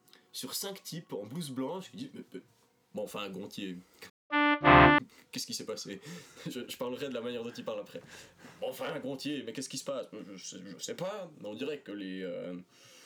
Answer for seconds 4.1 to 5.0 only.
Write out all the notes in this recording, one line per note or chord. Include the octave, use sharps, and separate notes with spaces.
D4
D2 C3 F3 D4